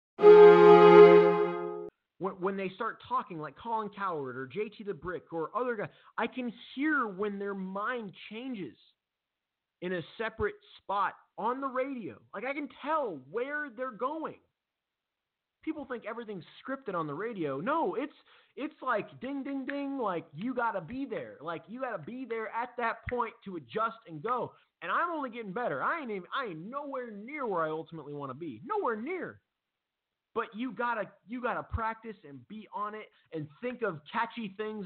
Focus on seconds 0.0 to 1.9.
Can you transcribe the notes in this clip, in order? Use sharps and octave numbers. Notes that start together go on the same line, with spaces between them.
F3 G#4